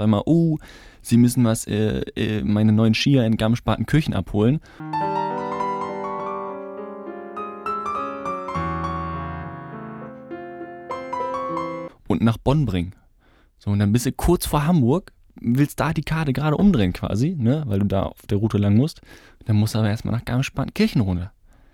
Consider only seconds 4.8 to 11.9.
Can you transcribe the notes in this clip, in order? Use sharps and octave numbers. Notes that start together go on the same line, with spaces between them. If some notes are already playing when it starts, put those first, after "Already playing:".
Already playing: D#3
A5
G3
A#5
B3
B5
C6
G3 B5
C6
G3
C#6
G3 C#6
D6
C#4
G#3
F4
G#3 D#6
G#3 E6
D6
C#4 D#6
F#3 D6
C6
E2 C#6
F#3 C#6
C#3
E2
A3
C4
F4
F4
C4 C6
B5
C4
C#6
E3
C6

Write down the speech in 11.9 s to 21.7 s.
und nach Bonn bringen. So, und dann bist du kurz vor Hamburg, willst da die Karte gerade umdrehen quasi, ne, weil du da auf der Route lang musst. Dann musst du aber erstmal nach Garmisch-Partenkirchen runter.